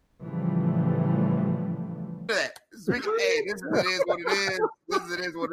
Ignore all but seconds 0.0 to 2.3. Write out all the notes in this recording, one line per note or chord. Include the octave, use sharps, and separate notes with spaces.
A2 C#3 E3 F3 G3 A3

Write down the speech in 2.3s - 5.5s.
of that speaking of, hey this is it is what it is. This is it is what